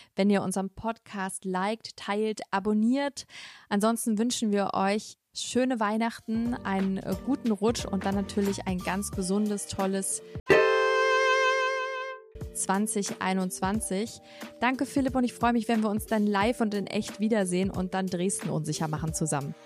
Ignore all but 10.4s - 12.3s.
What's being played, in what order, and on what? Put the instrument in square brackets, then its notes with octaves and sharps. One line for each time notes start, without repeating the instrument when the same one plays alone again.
[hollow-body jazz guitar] G4 A4 D#5 [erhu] C5